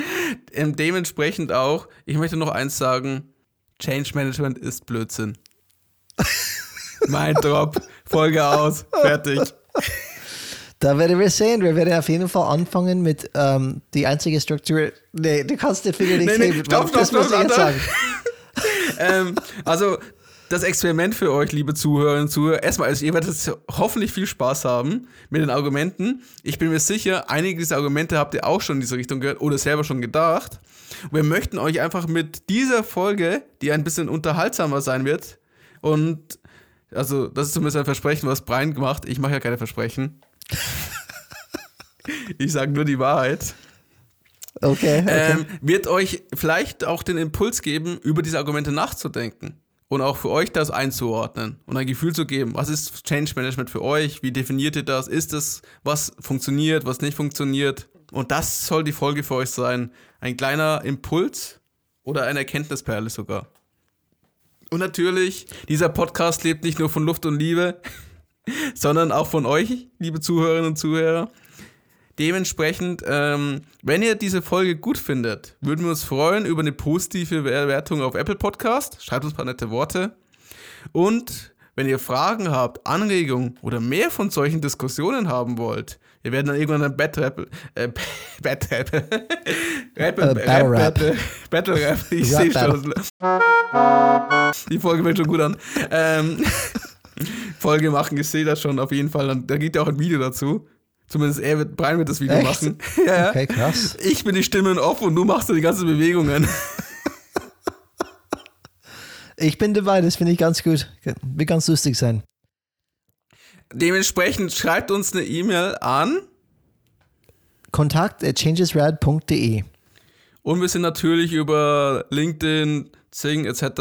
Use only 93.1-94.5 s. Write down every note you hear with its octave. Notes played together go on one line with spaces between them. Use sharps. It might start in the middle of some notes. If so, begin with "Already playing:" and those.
F#3
A#4
C#3 B3
D3 C#6 F#6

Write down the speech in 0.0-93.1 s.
dementsprechend auch, ich möchte noch eins sagen: Change Management ist Blödsinn. mein Drop, Folge aus, fertig. Da werden wir sehen. Wir werden auf jeden Fall anfangen mit ähm, die einzige Struktur. Nee, du kannst den Finger nicht Nee, nee, heben. stopp, stopp, das muss stopp, ich jetzt sagen. ähm, also, das Experiment für euch, liebe Zuhörerinnen und Zuhörer, erstmal, also ihr werdet hoffentlich viel Spaß haben mit den Argumenten. Ich bin mir sicher, einige dieser Argumente habt ihr auch schon in diese Richtung gehört oder selber schon gedacht. Und wir möchten euch einfach mit dieser Folge, die ein bisschen unterhaltsamer sein wird, und also, das ist zumindest ein Versprechen, was Brian gemacht. Ich mache ja keine Versprechen. ich sage nur die Wahrheit Okay, okay. ähm, wird euch vielleicht auch den Impuls geben, über diese Argumente nachzudenken und auch für euch das einzuordnen und ein Gefühl zu geben. Was ist Change Management für euch? Wie definiert ihr das? Ist es, was funktioniert, was nicht funktioniert? Und das soll die Folge für euch sein. Ein kleiner Impuls oder eine Erkenntnisperle sogar. Und natürlich, dieser Podcast lebt nicht nur von Luft und Liebe, sondern auch von euch, liebe Zuhörerinnen und Zuhörer. Dementsprechend, ähm, wenn ihr diese Folge gut findet, würden wir uns freuen über eine positive Bewertung auf Apple Podcast. Schreibt uns ein paar nette Worte. Und wenn ihr Fragen habt, Anregungen oder mehr von solchen Diskussionen haben wollt, wir werden dann irgendwann ein Battle Rap, äh, Battle Rap, Rap, Äh, Battle Rap. Battle, Battle Rap, ich sehe schon,